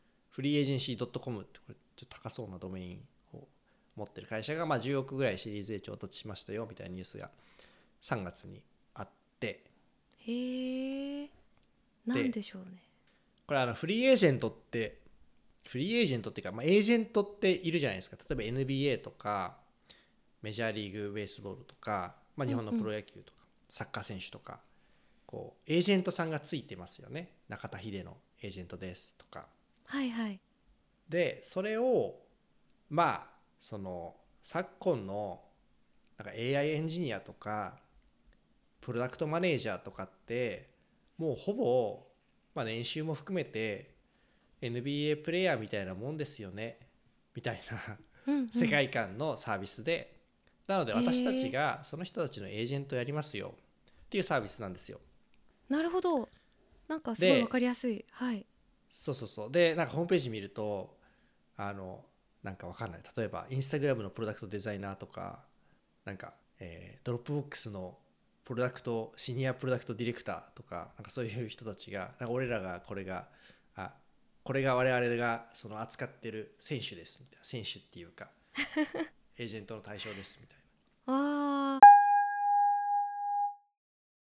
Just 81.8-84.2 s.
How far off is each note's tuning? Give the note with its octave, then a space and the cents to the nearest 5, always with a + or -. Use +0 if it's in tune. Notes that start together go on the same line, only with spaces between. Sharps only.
G#5 -30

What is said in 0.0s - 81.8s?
フリーエージェンシー .com ってこれちょっと高そうなドメインを 持ってる会社がまあ10億ぐらいシリーズ A 調達しましたよみたいなニュースが 3月に へえなんでしょうね。これあのフリーエージェントってフリーエージェントっていうか、まあ、エージェントっているじゃないですか。例えば NBA とか メジャーリーグベースボールとか、まあ、日本のプロ野球とか、サッカー選手とかこうエージェントさんがついてますよね。中田秀のエージェントですとか。はいはい。でそれをまあその昨今の なんか AI エンジニアとか プロダクトマネージャーとかってもうほぼ、まあ、年収も含めて NBA プレイヤーみたいなもんですよね みたいなうんうん。世界観のサービスで、なので私たちがその人たちのエージェントやりますよっていうサービスなんですよ。なるほど。なんかすごいでわかりやすい。はい。そうそうそう。でなんかホームページ見るとあのなんかわかんない。例えばインスタグラムのプロダクトデザイナーとかなんか、えードロップボックスのプロダクトシニアプロダクトディレクターとかなんかそういう人たちがなんか俺らがこれがあこれが我々がその扱ってる選手ですみたいな選手っていうかエージェントの対象ですみたいな。